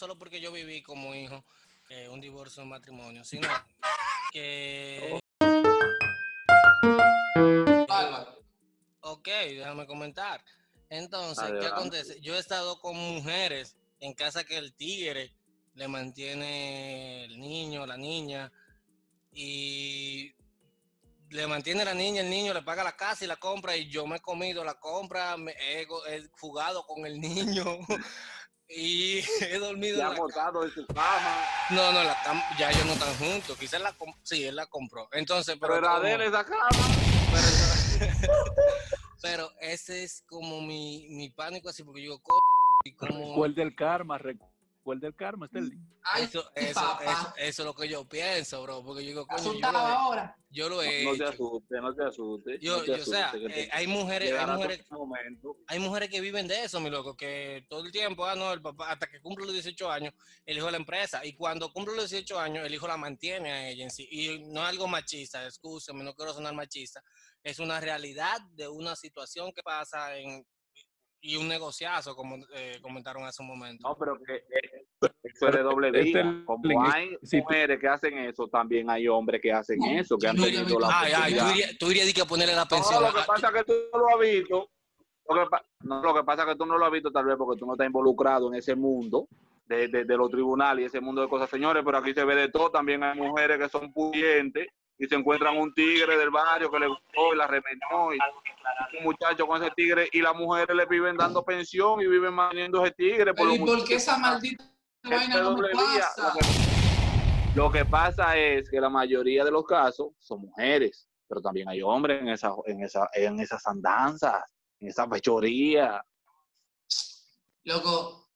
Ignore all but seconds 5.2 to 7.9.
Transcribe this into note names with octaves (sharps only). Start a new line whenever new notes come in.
D#4
A4
G6
D#7
F5
F6
A#3
F5
E3
D4